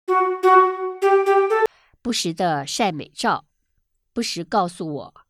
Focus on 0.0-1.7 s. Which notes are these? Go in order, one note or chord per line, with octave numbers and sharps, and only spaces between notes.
F#4
F#4
G4
G4
A4